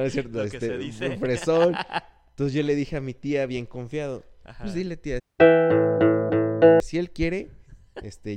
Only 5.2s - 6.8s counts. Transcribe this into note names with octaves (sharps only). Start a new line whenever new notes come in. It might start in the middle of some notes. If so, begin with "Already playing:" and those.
E3 E5 G5
A2
A2
A2
E3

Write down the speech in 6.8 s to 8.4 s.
si él quiere, este,